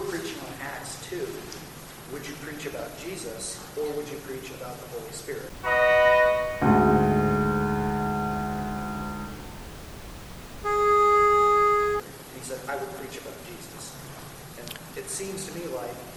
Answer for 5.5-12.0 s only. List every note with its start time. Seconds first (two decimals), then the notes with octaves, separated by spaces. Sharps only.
5.64 F#4 B4 D#5 A#5
6.62 D2 G#2
10.64 G#4